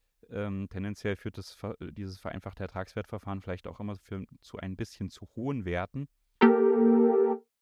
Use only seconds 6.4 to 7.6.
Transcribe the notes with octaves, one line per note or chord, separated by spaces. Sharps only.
A#3 G4 A4 A#4